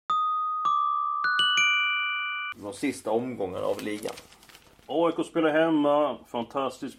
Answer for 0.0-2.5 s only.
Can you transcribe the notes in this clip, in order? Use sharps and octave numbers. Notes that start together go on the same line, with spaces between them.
D#6
D6
F#6
F#7
D7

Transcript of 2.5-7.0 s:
de sista omgångarna av ligan. AIK spelar hemma, fantastisk